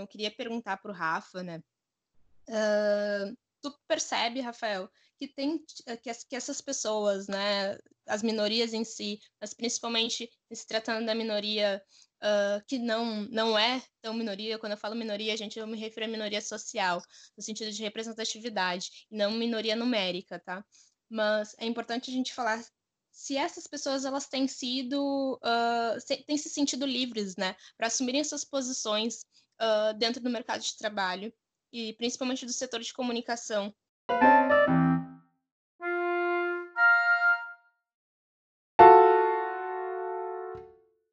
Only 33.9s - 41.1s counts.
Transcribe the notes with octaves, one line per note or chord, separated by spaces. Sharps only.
B4 F5 B5
C4 C#4 D#5 A5
D5 D#5 E6
E2 C4
F4
F5 A#5 F6
F4 F#4 A4 F5 A5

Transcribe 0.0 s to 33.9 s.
Eu queria perguntar para o Rafa, né? Uh, tu percebe, Rafael, que tem que, que, essas pessoas, né, as minorias em si, mas principalmente se tratando da minoria uh, que não não é tão minoria, quando eu falo minoria, gente, eu me refiro à minoria social, no sentido de representatividade, e não minoria numérica, tá? Mas é importante a gente falar se essas pessoas elas têm sido uh, se, têm se sentido livres, né, para assumirem suas posições uh, dentro do mercado de trabalho e principalmente do setor de comunicação.